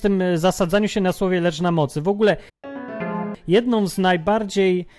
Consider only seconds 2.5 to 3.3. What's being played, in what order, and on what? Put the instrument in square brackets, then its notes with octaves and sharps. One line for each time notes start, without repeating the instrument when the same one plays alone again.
[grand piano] C#4
B3
A3
[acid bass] F3 [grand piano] G#3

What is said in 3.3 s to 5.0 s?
jedną z najbardziej